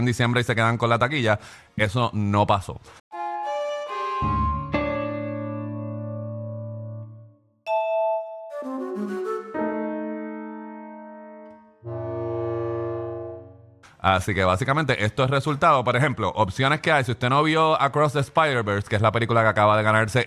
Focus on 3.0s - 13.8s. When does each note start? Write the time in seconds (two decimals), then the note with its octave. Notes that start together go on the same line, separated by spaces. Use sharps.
3.13 F4 G#5
3.44 D5
3.89 G4 G#4 C6
4.22 D2 G#2 C#4
4.74 A2 D4 C#5
7.67 E5 A5
8.51 D5
8.64 C4
8.79 F#4
8.95 G#3
9.07 F#4
9.25 A4
9.54 A3 D#4
11.83 F#2 A#2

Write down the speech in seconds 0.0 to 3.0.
diciembre y se quedan con la taquilla, eso no pasó.